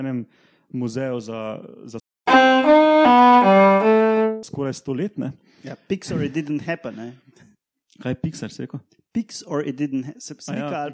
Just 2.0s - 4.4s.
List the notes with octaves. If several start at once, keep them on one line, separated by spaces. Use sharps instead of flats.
C4
D#4
B3
G3
A3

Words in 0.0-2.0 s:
enem muzeju za, za